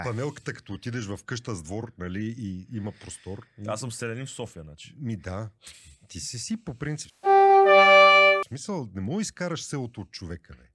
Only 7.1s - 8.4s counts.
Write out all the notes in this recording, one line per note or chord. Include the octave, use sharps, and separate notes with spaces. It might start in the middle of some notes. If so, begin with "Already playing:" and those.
G4
G3 D5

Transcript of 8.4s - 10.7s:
Смисъл, не мога да изкараш селото от човека, бе.